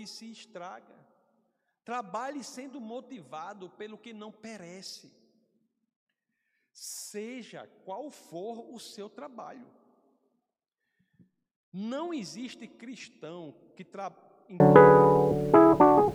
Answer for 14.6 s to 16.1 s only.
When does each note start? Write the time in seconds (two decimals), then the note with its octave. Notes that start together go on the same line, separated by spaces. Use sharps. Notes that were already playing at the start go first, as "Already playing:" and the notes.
Already playing: D3 F#3 C#4
14.76 G#4 B4
15.54 E4 G#4
15.80 D4 F#4
15.97 G#4